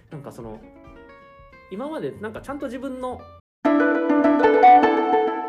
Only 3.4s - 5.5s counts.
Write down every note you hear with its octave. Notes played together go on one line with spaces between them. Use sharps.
D4 E4 E5
B4
B4
D4
D4 E4 E5
A4 B4 A5
B4
F#4 F#5
D4
E4 A4 A5
A4
A4
E4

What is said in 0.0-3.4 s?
なんかその今までなんかちゃんと自分の